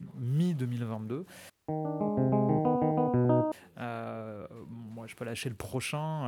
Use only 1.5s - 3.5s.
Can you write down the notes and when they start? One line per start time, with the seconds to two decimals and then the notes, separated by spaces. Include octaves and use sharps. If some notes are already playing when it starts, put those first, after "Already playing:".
1.68 D#3
1.85 D4
2.00 G#3
2.17 C3
2.32 G#3
2.49 D#3
2.65 B3
2.82 D#3
2.97 B3
3.14 B2
3.29 D#4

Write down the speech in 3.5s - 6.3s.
Euh, moi, je peux lâcher le prochain.